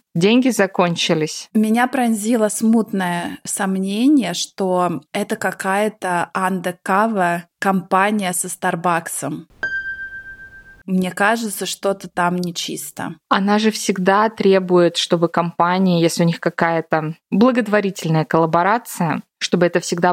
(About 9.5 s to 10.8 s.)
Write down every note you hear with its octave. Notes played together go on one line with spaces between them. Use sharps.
G6